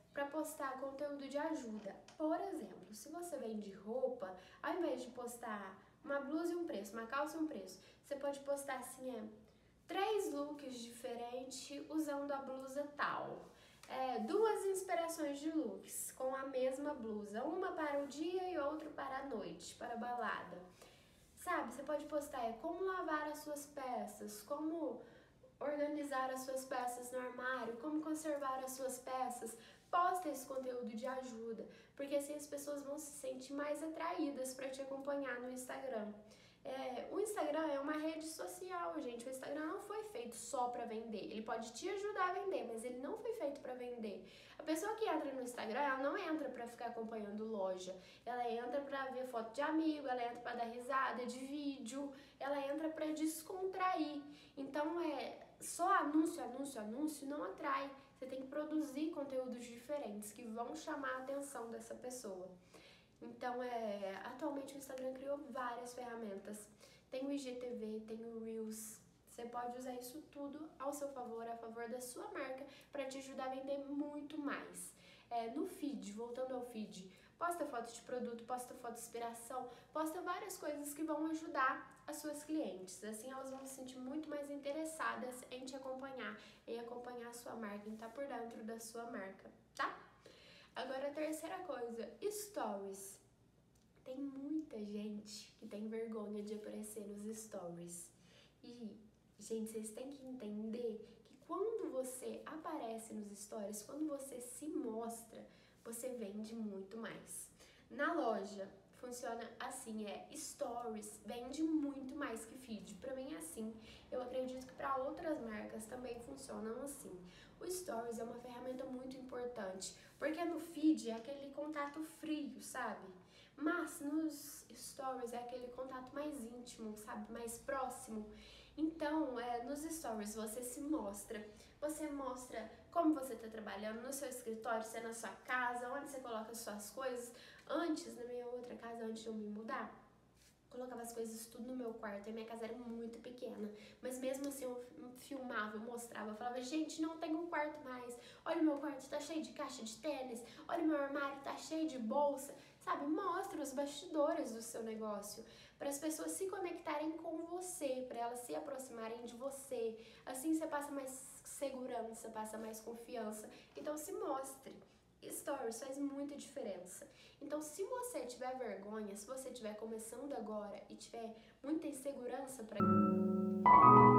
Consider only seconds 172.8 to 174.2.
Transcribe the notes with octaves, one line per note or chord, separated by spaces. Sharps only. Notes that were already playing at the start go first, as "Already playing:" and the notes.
Already playing: G#2 F#3 E6
B5
C#6
B2 G#3 D#6
B5